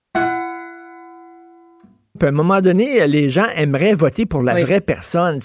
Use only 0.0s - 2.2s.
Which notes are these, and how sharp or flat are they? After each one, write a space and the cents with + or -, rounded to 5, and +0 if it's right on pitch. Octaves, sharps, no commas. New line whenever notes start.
E4 +40 F#5 +0